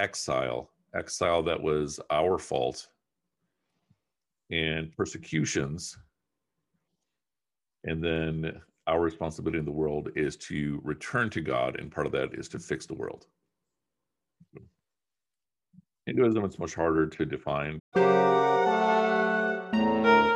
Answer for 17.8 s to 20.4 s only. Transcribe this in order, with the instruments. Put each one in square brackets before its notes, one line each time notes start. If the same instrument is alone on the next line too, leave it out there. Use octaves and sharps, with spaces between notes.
[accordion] C#3 D6 [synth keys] F#3 G4 C5 [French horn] A#4 [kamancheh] F#5
[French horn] A3 [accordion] A5
[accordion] F#6
[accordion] E2 [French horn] A2 [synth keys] A3 A#5
[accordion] D2 [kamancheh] A#4